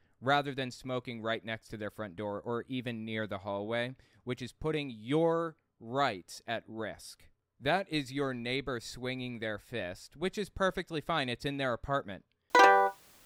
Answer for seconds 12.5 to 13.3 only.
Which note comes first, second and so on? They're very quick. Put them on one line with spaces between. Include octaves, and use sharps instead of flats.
B4 G4 G3